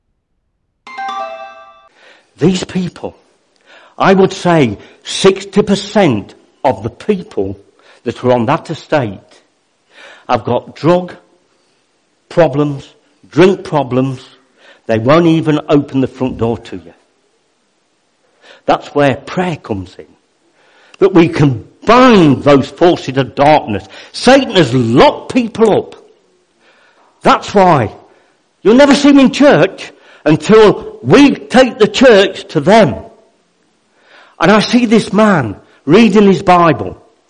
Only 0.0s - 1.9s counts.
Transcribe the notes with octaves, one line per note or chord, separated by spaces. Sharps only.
C6
G5
D6
E5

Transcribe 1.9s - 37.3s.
These people, I would say 60% of the people that are on that estate have got drug problems, drink problems. They won't even open the front door to you. That's where prayer comes in. That we can bind those forces of darkness. Satan has locked people up. That's why you'll never see him in church until we take the church to them. And I see this man reading his Bible.